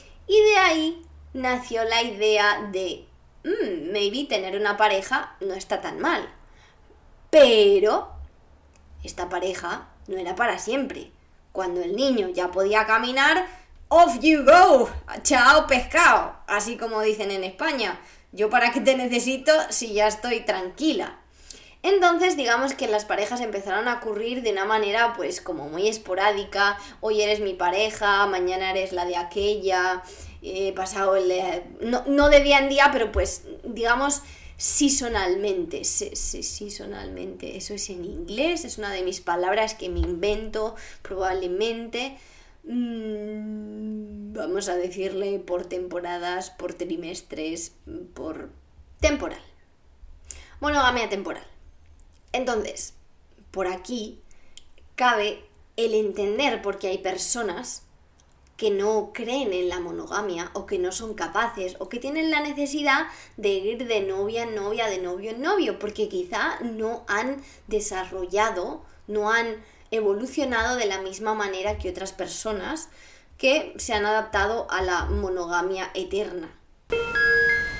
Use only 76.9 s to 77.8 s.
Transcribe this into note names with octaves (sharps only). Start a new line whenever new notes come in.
A#4
G#6
C7